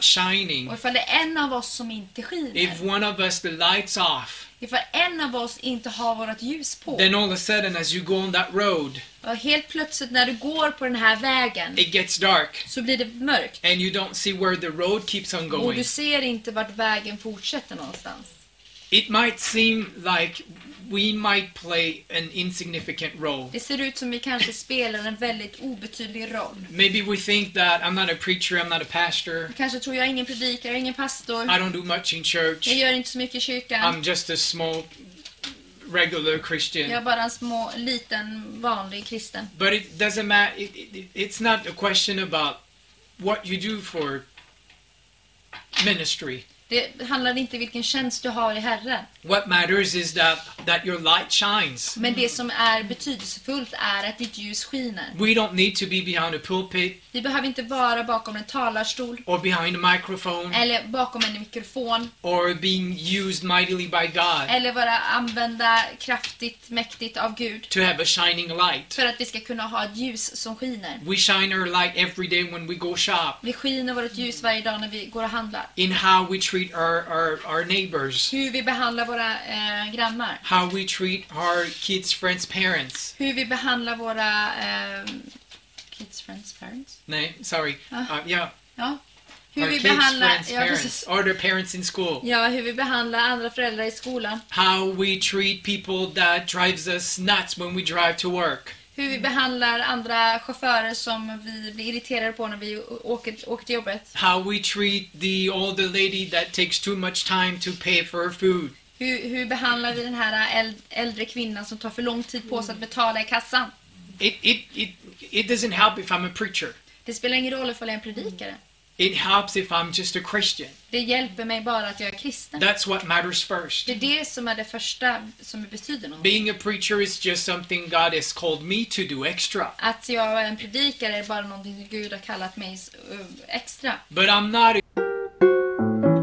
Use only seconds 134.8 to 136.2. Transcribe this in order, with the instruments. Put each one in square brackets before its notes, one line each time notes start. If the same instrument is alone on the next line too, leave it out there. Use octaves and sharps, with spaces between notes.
[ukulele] G4 A#4
F#4 C5
[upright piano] A2
E3 C#4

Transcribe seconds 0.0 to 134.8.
shining, Och ifall det är en av oss som inte if skiner, one of us the lights off, ifall en av oss inte har vårt ljus på, then all of a sudden as you go on that road, och helt plötsligt när du går på den här vägen it gets dark så blir det mörkt. and you don't see where the road keeps on Och going. du ser inte vart vägen fortsätter någonstans. It might seem like we might play an insignificant role. Det ser ut som vi kanske spelar en väldigt obetydlig roll. Maybe we think that I'm not a preacher, I'm not a pastor, Kanske tror jag ingen predikare, jag ingen pastor. I don't do much in church, Jag gör inte så mycket i kyrkan. I'm just a small, regular Jag Christian. är bara en små, liten, vanlig kristen. But it doesn't matter, it, it, it's not a question about what you do for ministry. Det handlar inte vilken tjänst du har i Herren. What matters is that, that your light shines. Men det som är betydelsefullt är att ditt ljus skiner. We don't need to be behind a pulpit Vi behöver inte vara bakom en talarstol or behind a microphone eller bakom en mikrofon or being used mightily by God eller vara använda kraftigt, mäktigt av Gud to have a shining light. för att vi ska kunna ha ett ljus som skiner. We shine our light every day when we go shop, Vi skiner vårt ljus varje dag när vi går och handlar. in how we treat our, our, our neighbors, Hur vi behandlar våra eh, grannar. how we treat our kids' friends' parents. Hur vi behandlar våra eh, kids, friends, parents. No, sorry. Ah. Uh, yeah, Ja. Hur our vi kids' behandlar, friends' ja, parents precis. or their parents in school. ja, hur vi behandlar andra föräldrar i skolan. How we treat people that drives us nuts when we drive to work. Hur vi behandlar andra chaufförer som vi blir irriterade på när vi åker, åker till jobbet. How we treat the older lady that takes too much time to pay for her food. Hur, hur behandlar vi den här äld, äldre kvinnan som tar för lång tid på sig att betala i kassan? It, it, it, it doesn't help if I'm a preacher. Det spelar ingen roll ifall jag är en predikare. It helps if I'm just a Christian. Det hjälper mig bara att jag är kristen. That's what matters first. Det är det som är det första som betyder något. Being a preacher is just something God has called me to do extra. Att jag är en predikare är bara någonting Gud har kallat mig uh, extra. But I'm not